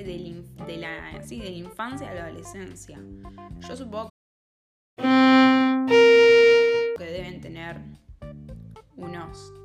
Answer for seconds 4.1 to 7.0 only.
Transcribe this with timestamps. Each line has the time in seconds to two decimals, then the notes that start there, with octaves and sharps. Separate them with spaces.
5.01 C4
5.91 A#4